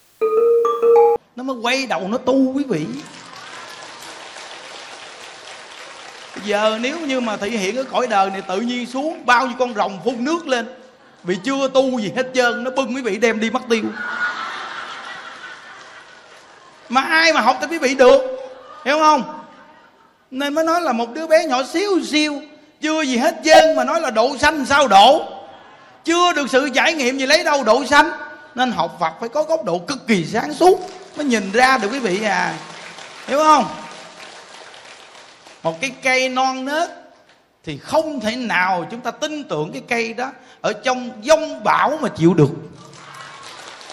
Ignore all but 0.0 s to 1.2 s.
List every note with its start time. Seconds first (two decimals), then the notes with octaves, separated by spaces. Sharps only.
0.21 A4
0.37 A#4
0.65 D6
0.82 A#4
0.96 G#5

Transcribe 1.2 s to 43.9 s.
Nó mới quay đầu nó tu quý vị. Giờ nếu như mà thị hiện cái cõi đời này tự nhiên xuống, bao nhiêu con rồng phun nước lên. Vì chưa tu gì hết trơn, nó bưng quý vị đem đi mất tiêu. Mà ai mà học tới quý vị được? Hiểu không? Nên mới nói là một đứa bé nhỏ xíu xíu chưa gì hết dân mà nói là độ sanh sao độ. Chưa được sự trải nghiệm gì lấy đâu, độ sanh. Nên học Phật phải có góc độ cực kỳ sáng suốt mới nhìn ra được quý vị à. Hiểu không? Một cái cây non nớt thì không thể nào chúng ta tin tưởng cái cây đó ở trong dông bão mà chịu được.